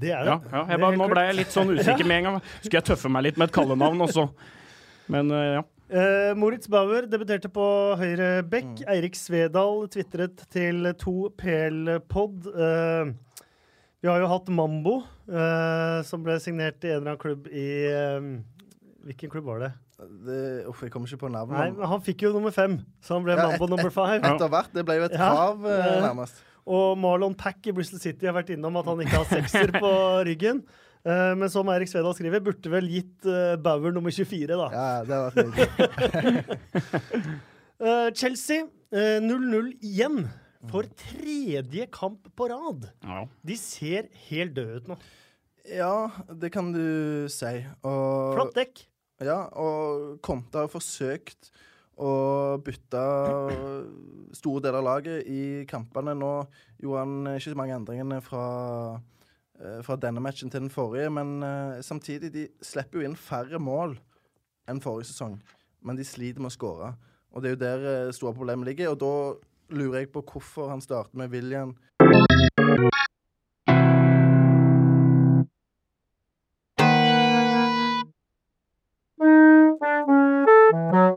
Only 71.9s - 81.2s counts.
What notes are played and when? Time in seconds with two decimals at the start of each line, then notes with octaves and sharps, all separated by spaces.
72.00 D3 F3 C4 E4 G4 A4
72.14 C3 F3 G#3 A5 E6
72.30 E2 C3 E5 G#6 A#6
72.58 D3 A#3 G#4 C#5
72.78 B2 F#4 A#4
72.92 G#5 C#6 F6 A6 A#6
73.68 C3 E3 E4 F#4
76.79 D#3 A#3 B4 C5 F#5
79.21 D#4
79.81 D4
80.07 C#4
80.46 A4
80.72 E3
80.92 F#3